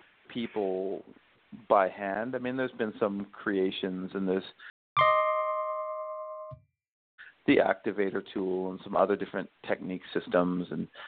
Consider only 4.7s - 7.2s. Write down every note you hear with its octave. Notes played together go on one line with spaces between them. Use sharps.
D#5 C6 D6